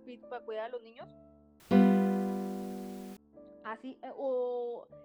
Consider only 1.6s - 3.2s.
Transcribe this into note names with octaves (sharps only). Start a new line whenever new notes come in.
G3 B3 F4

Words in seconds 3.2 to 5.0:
Así, eh, o